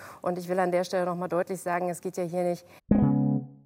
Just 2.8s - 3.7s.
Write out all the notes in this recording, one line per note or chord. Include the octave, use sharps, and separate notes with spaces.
C#3 G#3 B3 C4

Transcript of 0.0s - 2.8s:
Und ich will an der Stelle noch mal deutlich sagen, es geht ja hier nicht